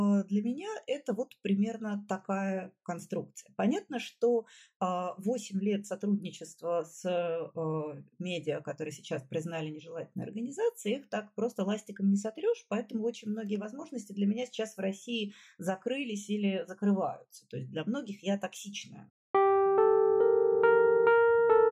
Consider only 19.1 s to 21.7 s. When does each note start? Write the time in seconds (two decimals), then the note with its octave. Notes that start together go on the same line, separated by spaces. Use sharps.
19.35 G4
19.78 A4
20.20 A#4
20.63 A#4
21.07 A#4
21.49 A4